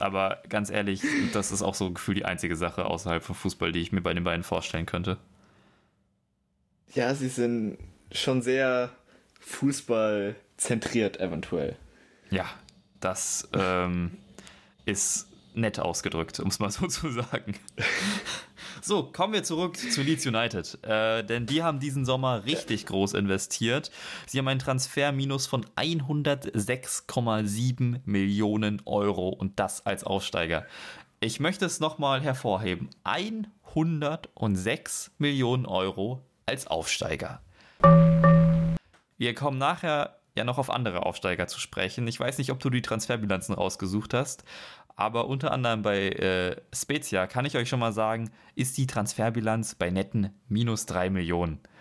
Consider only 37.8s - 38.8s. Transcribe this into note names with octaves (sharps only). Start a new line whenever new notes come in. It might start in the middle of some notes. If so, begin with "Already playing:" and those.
E3
E3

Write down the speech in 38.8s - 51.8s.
Wir kommen nachher ja noch auf andere Aufsteiger zu sprechen. Ich weiß nicht, ob du die Transferbilanzen rausgesucht hast, aber unter anderem bei äh, Spezia kann ich euch schon mal sagen, ist die Transferbilanz bei netten minus 3 Millionen.